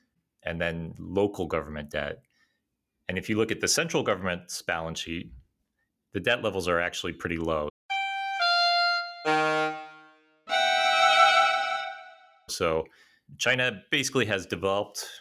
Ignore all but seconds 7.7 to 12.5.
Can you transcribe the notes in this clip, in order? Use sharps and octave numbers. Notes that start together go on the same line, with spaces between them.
G5
F5
D#3
E5 F#5 G5